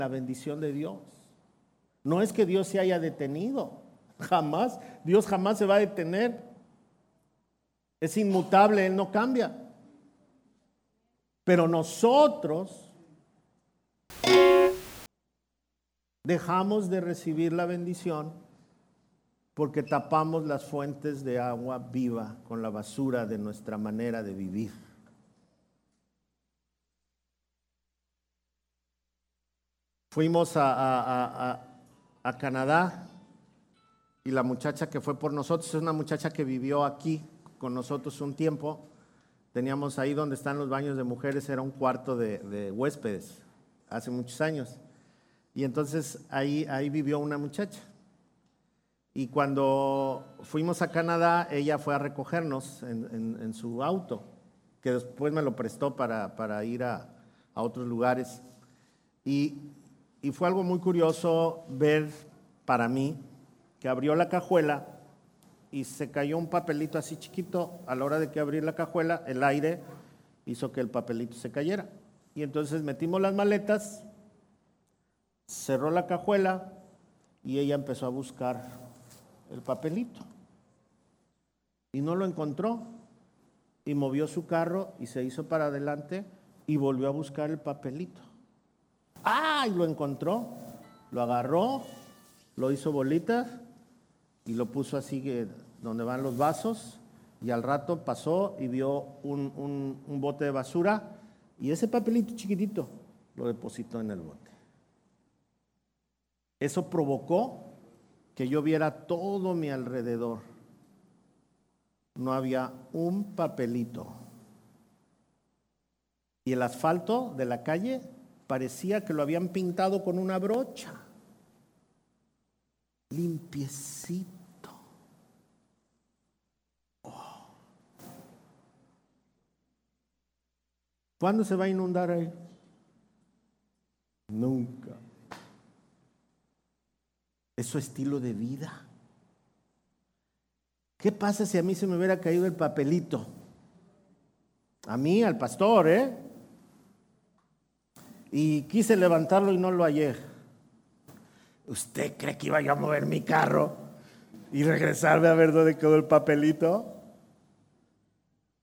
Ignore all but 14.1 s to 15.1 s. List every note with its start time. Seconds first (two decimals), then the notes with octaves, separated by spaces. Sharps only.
14.24 F5
14.27 F#4
14.30 C#4
14.33 F4
14.36 C#5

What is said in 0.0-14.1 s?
la bendición de Dios. No es que Dios se haya detenido. Jamás. Dios jamás se va a detener. Es inmutable, Él no cambia. Pero nosotros